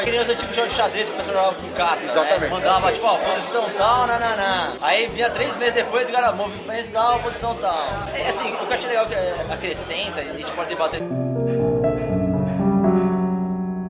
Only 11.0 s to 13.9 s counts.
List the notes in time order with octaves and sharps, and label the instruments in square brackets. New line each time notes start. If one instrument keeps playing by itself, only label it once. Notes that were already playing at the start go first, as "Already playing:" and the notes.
Already playing: [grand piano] F3 D5
C3
A#3
A#1
D3 E5
F#2
C#3
G3
F#3 E5